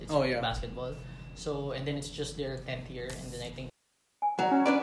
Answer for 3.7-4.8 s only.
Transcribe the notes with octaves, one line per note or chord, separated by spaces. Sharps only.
G#5
F#3 D5 F#5 A#5
C#4
D4 B4 D5 B5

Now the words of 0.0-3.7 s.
It's Oh, yeah. basketball. So and then it's just their tenth year, and then I think